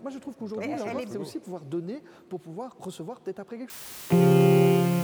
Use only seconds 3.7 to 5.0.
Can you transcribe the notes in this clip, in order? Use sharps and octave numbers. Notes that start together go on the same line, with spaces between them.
C#3 F3 G4